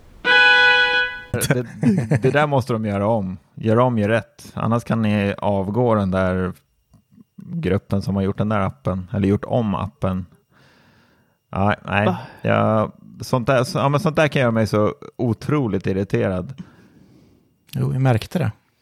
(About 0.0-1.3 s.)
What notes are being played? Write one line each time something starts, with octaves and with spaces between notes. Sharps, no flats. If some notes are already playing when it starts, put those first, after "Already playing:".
B4 G#5